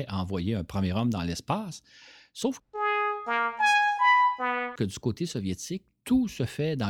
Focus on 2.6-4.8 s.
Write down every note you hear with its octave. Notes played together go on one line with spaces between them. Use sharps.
G#4
A#3
G#5
B5
B3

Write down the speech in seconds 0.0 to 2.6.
à envoyer un premier homme dans l'espace, sauf